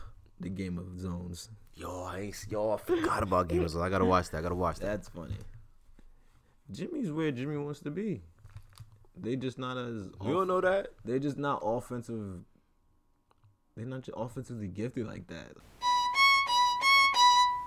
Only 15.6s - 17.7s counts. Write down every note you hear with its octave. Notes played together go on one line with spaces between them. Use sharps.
B5
C#6
B5
C#6
B5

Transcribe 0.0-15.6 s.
the Game of Zones. Yo, I ain't yo, I forgot about Game of Thrones. I gotta watch that. I gotta watch that. That's funny. Jimmy's where Jimmy wants to be. They just not as. You don't know that? They're just not offensive. They're not just offensively gifted like that.